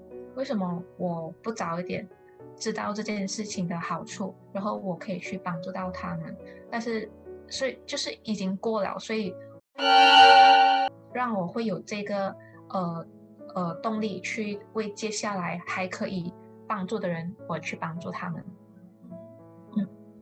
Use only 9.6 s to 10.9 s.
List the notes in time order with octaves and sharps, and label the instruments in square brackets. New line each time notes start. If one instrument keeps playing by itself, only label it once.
[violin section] C#4 A#4 G5 A5 F6 F#6